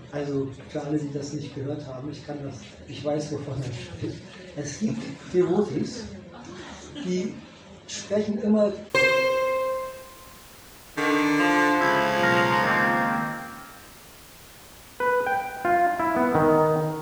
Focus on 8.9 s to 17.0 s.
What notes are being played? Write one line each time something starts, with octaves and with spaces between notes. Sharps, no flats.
C5
D3 D#3
F3
C#2 E4
B1 A#4
D#3 A#3 C4
B4
G5
F4
E4
B3
D#3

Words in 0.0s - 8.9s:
Also für alle, die das nicht gehört haben, ich kann das, ich weiß, wovon er spricht. Es gibt Devotis, die sprechen immer,